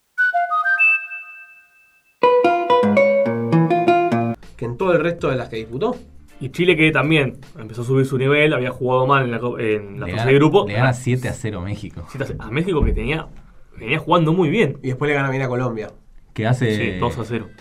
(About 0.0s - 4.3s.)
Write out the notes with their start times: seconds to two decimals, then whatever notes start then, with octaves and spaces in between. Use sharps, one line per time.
0.18 F#6
0.34 F5
0.50 D#6
0.65 G6
0.79 E7
2.23 B4
2.44 F4
2.70 B4
2.83 G#2
2.97 C#5
3.26 A#2
3.52 E3
3.70 F4
3.88 F4
4.12 A#2